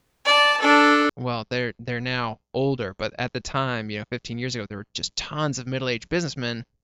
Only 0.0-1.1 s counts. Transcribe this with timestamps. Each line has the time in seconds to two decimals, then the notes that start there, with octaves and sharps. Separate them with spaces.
0.25 D5 A5
0.61 D4 A4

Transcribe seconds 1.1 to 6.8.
Well, they're they're now older, but at the time, you know, 15 years ago, there were just tons of middle-aged businessmen